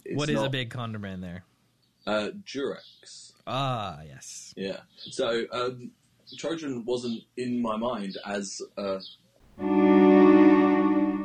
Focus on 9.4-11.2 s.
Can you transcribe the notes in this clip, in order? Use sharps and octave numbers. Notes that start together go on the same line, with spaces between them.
G3 D4 D#4 F#4